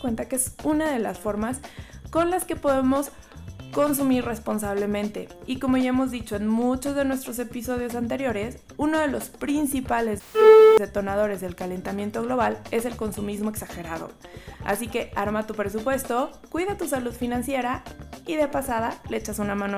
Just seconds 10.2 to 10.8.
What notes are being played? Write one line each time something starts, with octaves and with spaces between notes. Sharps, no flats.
A4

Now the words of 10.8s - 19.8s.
detonadores del calentamiento global es el consumismo exagerado. Así que arma tu presupuesto, cuida tu salud financiera y de pasada le echas una mano